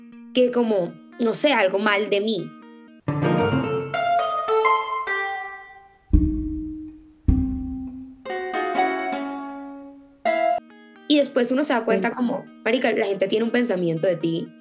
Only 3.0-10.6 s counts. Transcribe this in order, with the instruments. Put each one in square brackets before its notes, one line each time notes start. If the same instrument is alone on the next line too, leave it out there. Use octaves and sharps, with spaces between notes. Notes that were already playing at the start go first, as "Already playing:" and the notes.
[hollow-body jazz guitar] D3
D3 F3 G#3 A#3 D#4 A#4
C2 G2 D3 A3 A#4
A2 C#3 C4
A4
[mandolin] F5
D#5
A4
C6
G4
[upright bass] D#4
C4
[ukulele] F#4 C5
D#4 F4 F#4 G#4
C#4 E4 F#4 F#5
C#4
E4 E5 F5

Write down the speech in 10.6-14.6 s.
Y después uno se da cuenta como, marica, la gente tiene un pensamiento de ti,